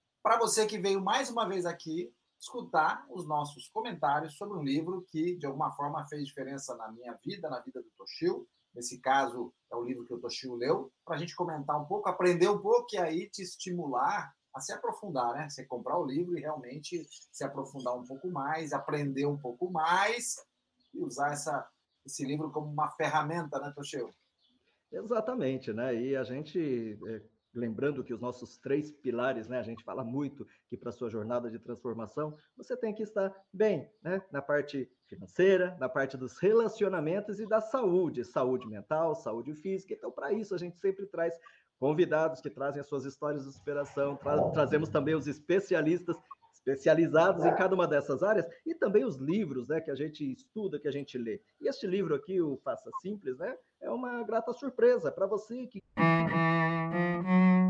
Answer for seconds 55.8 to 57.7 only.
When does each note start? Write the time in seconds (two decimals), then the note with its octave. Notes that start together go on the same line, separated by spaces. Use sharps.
55.98 E3
56.30 E3
56.92 F3
57.24 F#3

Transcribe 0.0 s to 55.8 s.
Para você que veio mais uma vez aqui, escutar os nossos comentários sobre um livro que, de alguma forma, fez diferença na minha vida, na vida do Toshio. Nesse caso, é o livro que o Toshio leu, para a gente comentar um pouco, aprender um pouco e aí te estimular a se aprofundar, né? Você comprar o livro e realmente se aprofundar um pouco mais, aprender um pouco mais e usar essa, esse livro como uma ferramenta, né, Toshio? Exatamente, né? E a gente é, lembrando que os nossos três pilares, né, a gente fala muito que para sua jornada de transformação, você tem que estar bem, né, na parte financeira, na parte dos relacionamentos e da saúde, saúde mental, saúde física. Então, para isso a gente sempre traz convidados que trazem as suas histórias de superação, tra trazemos também os especialistas especializados em cada uma dessas áreas e também os livros, né, que a gente estuda, que a gente lê. E este livro aqui, o Faça Simples, né, é uma grata surpresa para você que